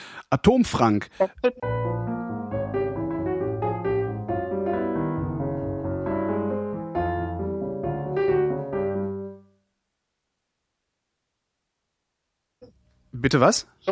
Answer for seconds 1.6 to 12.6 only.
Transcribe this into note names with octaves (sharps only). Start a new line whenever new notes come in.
A#1 B4
F3
A#3
G#2
G#1 C#5
C#3 G4
E3 E4
E4
F#2
F#4
A1 G4
F3 G#4
A1 G4
G#2
F#2 F4
G3
F4
B3 E4
D#3
F#1
C#3
F#1
F#2
G2 E4
G#3
C4
E3
F2 F4
E3
G3
C#3
D2 F4
F#3
G4
D2 F#4
C#3
G2 G4
G3